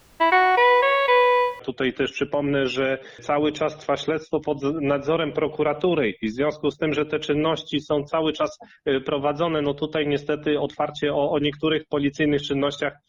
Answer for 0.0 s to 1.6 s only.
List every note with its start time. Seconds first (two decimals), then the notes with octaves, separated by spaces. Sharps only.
0.20 E4
0.32 F#4
0.57 B4
0.82 C#5
1.08 B4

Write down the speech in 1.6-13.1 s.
tutaj też przypomnę, że cały czas trwa śledztwo pod nadzorem prokuratury i w związku z tym, że te czynności są cały czas prowadzone, no tutaj niestety otwarcie o, o niektórych policyjnych czynnościach